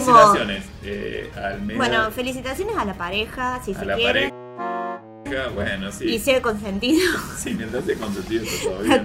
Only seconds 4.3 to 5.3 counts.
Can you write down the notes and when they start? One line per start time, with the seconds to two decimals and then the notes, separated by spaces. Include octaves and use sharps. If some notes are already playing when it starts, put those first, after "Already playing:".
Already playing: B2
4.57 F#3 A#3 C#4 F4
4.97 A2